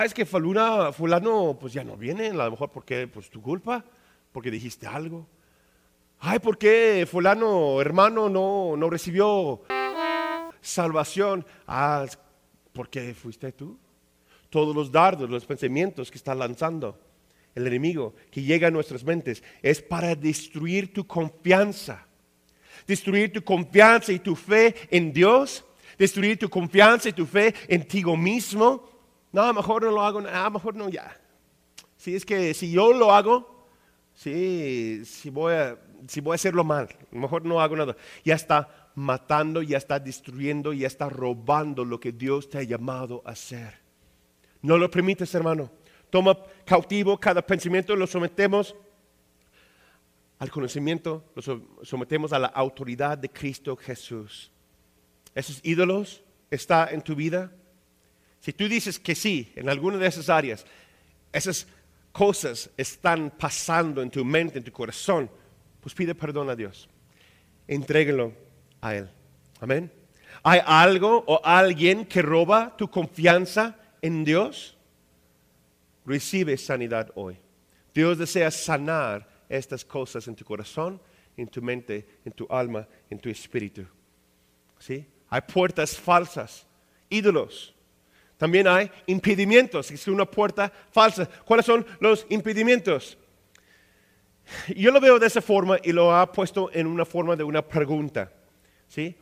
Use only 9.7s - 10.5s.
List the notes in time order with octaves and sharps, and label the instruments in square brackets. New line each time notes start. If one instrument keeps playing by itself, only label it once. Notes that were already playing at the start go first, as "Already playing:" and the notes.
Already playing: [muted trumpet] C4 [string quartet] G4
[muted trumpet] D#4 [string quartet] E4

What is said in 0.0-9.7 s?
es que fulano, fulano pues ya no viene, a lo mejor porque pues tu culpa, porque dijiste algo. Ay, ¿por qué fulano, hermano, no, no recibió